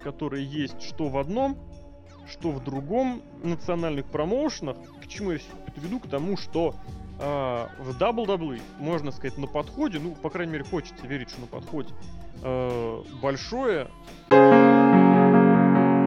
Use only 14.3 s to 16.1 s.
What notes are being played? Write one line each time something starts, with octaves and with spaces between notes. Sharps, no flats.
C#3 G#4 C5
A#3
C#3
F#3
C#3
A#3
C#3
F#3